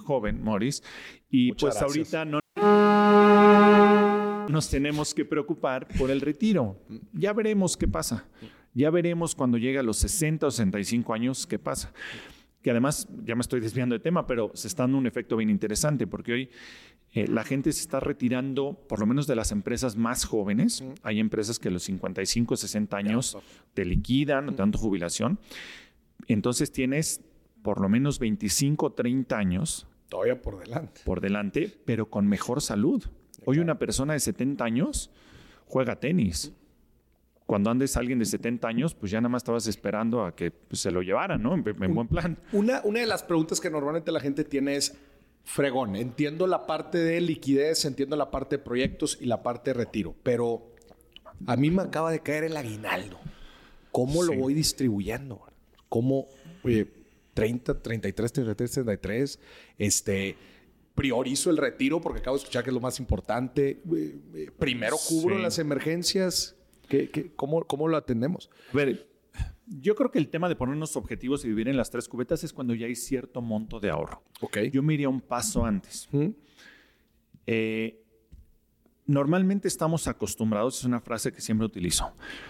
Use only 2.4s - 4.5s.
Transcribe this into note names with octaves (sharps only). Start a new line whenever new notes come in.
G#3 G#4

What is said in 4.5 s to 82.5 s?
nos tenemos que preocupar por el retiro. Ya veremos qué pasa. Ya veremos cuando llegue a los 60 o 65 años qué pasa. Que además, ya me estoy desviando de tema, pero se está dando un efecto bien interesante, porque hoy eh, la gente se está retirando, por lo menos de las empresas más jóvenes. Hay empresas que a los 55, 60 años te liquidan, te dan tu jubilación. Entonces tienes por lo menos 25, 30 años Todavía por delante. por delante, pero con mejor salud. Hoy una persona de 70 años juega tenis. Cuando andes alguien de 70 años, pues ya nada más estabas esperando a que pues, se lo llevaran, ¿no? En, en buen plan. Una, una de las preguntas que normalmente la gente tiene es, fregón, entiendo la parte de liquidez, entiendo la parte de proyectos y la parte de retiro, pero a mí me acaba de caer el aguinaldo. ¿Cómo lo voy distribuyendo? ¿Cómo, oye, 30, 33, 33, 33, este... Priorizo el retiro porque acabo de escuchar que es lo más importante. Eh, eh, Primero cubro Sí. las emergencias. ¿Qué, qué- cómo, ¿Cómo lo atendemos? A ver, yo creo que el tema de ponernos objetivos y vivir en las tres cubetas es cuando ya hay cierto monto de ahorro. Ok. Yo me iría un paso antes. ¿Mm? Eh, normalmente estamos acostumbrados, es una frase que siempre utilizo,